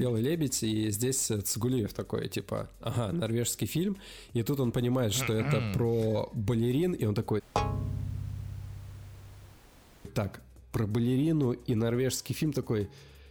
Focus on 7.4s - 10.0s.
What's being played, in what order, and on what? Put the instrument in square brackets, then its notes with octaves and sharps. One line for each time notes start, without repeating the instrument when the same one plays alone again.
[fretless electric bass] G1 C2 [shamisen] G#3 A3 C#4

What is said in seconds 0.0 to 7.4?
«Белый лебедь», и здесь э, Цигулиев такой, типа, ага, норвежский фильм, и тут он понимает, что это про балерин, и он такой,